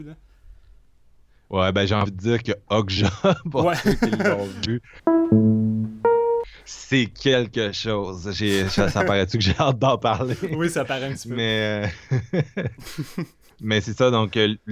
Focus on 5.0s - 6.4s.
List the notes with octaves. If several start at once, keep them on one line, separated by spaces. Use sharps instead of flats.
E4
A2
A#4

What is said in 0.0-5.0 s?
Là. Ouais, ben j'ai envie de dire que Okja, pour ceux qui l'ont vu,